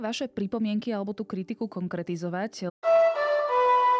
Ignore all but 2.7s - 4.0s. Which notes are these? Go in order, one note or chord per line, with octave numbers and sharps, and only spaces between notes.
E5
D5
B4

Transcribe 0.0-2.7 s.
vaše pripomienky alebo tú kritiku konkretizovať,